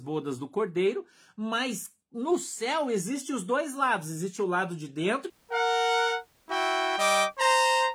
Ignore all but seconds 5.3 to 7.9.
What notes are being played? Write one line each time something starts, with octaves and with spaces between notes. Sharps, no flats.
A#4 F#5
E4 F#4 E5 G5
G3 D#5 G5 D6
C5 A#5